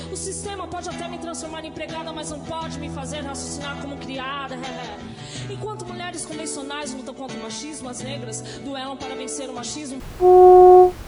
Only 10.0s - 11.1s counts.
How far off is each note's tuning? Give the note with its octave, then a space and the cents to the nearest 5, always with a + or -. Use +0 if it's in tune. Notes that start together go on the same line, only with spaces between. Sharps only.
F#4 -25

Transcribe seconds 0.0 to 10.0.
O sistema pode até me transformar em empregada, mas não pode me fazer raciocinar como criada. Enquanto mulheres convencionais lutam contra o machismo, as negras duelam para vencer o machismo, o